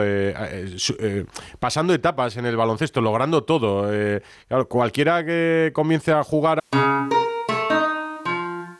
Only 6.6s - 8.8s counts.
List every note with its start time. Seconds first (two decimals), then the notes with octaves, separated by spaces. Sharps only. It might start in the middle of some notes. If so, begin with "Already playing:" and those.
6.73 C#3
7.11 A#4
7.49 A3
7.70 D#4
8.25 F3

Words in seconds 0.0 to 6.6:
eh, eh, eh, pasando etapas en el baloncesto, logrando todo. eh, cualquiera que comience a jugar